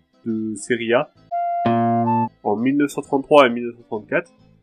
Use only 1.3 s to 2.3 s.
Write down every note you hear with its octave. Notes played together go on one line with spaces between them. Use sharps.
F5
A#2
A5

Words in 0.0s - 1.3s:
de Serie A